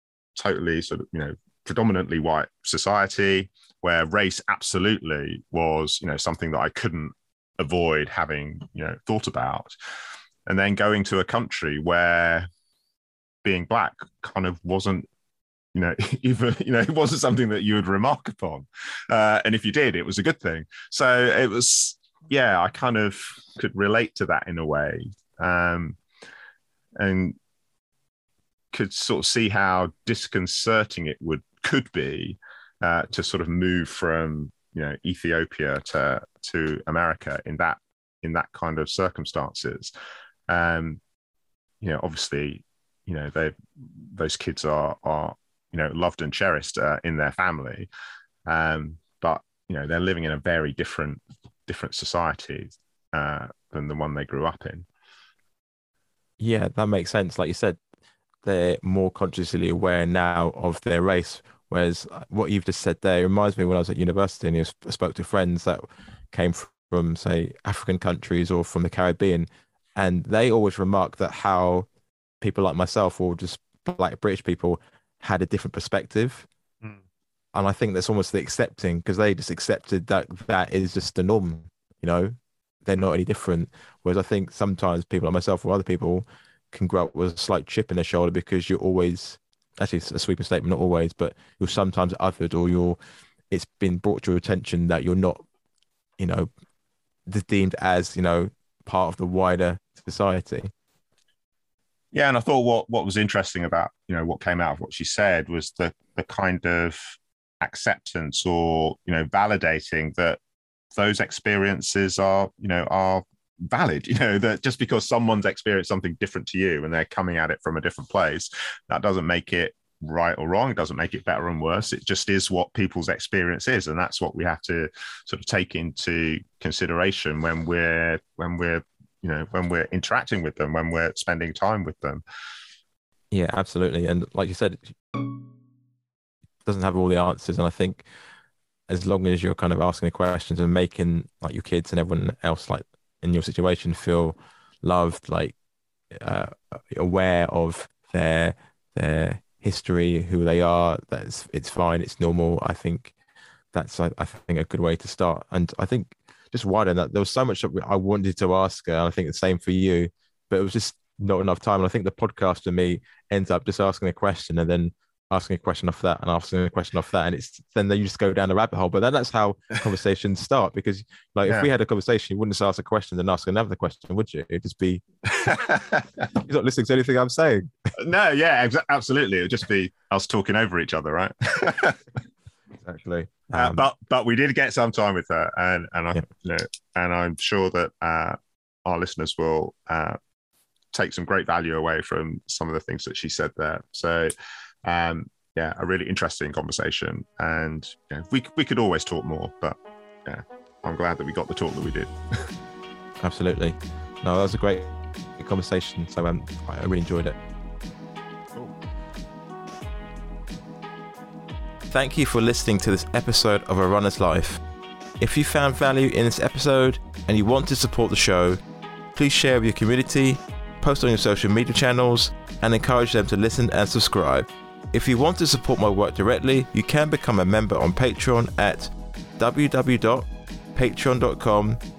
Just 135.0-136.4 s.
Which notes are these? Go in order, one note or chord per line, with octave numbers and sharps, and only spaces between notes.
B2 G#3 C#4 C#6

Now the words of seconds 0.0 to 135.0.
totally sort of, you know, predominantly white society where race absolutely was, you know, something that I couldn't avoid having you know thought about and then going to a country where being black kind of wasn't you know even you know it wasn't something that you would remark upon uh, and if you did it was a good thing so it was yeah i kind of could relate to that in a way um, and could sort of see how disconcerting it would could be uh, to sort of move from you know Ethiopia to to America in that in that kind of circumstances. Um, you know, obviously, you know they those kids are are you know loved and cherished uh, in their family, um, but you know they're living in a very different different society uh, than the one they grew up in. Yeah, that makes sense. Like you said, they're more consciously aware now of their race. Whereas what you've just said there reminds me when I was at university and I spoke to friends that came from, say, African countries or from the Caribbean, and they always remark that how people like myself or just black British people had a different perspective. Mm. And I think that's almost the accepting because they just accepted that that is just the norm, you know, they're not any different. Whereas I think sometimes people like myself or other people can grow up with a slight chip in their shoulder because you're always actually it's a sweeping statement, not always, but you're sometimes othered or you're it's been brought to your attention that you're not, you know, deemed as, you know, part of the wider society. Yeah, and I thought what what was interesting about you know what came out of what she said was the the kind of acceptance or you know validating that those experiences are you know are valid you know that just because someone's experienced something different to you and they're coming at it from a different place that doesn't make it right or wrong it doesn't make it better and worse. It just is what people's experience is and that's what we have to sort of take into consideration when we're when we're you know when we're interacting with them when we're spending time with them yeah absolutely and like you said